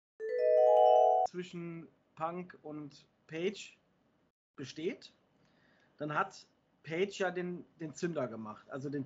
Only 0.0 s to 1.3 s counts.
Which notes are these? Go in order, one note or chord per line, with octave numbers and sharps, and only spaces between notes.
A4
B4
D#5
F#5
G#5
F#5
E5
F#5